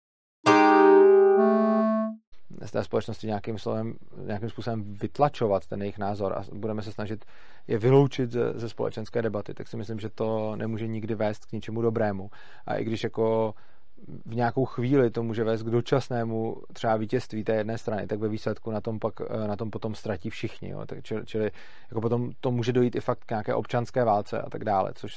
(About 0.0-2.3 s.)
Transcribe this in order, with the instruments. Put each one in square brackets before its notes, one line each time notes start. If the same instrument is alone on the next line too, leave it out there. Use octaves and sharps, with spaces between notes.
[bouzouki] G#3 G4 [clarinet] D#4
[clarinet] A3